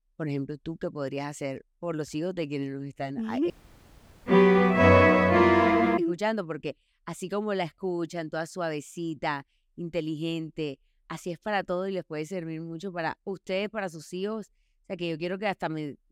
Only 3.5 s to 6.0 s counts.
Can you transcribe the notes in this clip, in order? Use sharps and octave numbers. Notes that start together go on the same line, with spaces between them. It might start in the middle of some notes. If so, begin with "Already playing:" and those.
F#3 B3 G4 B4
F#2 B3 D#4 B4 C#5 E5
G3 A#3 B3 E4 F4